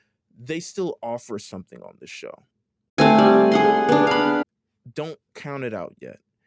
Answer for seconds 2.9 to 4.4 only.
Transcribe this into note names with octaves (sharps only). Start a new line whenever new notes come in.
A3 C4 G#5
G3
G#4 F#5 C6
B3 D4
F5 B5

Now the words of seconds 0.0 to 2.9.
they still offer something on this show.